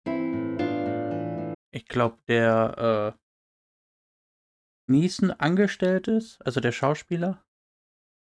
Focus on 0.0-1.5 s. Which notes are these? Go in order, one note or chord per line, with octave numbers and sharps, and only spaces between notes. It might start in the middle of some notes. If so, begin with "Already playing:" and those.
E3 C4 E4
A2
B3 D4 F4
A2
E3
A2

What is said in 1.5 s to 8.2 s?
ich glaube, der äh, Neeson angestellt ist, also der Schauspieler.